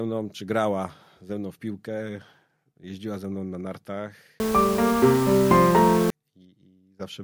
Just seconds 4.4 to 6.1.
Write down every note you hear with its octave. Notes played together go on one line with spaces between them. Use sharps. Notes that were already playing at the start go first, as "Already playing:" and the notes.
Already playing: A3
G3 D6
A#3
C3
G3
F3 C6
A3 A#5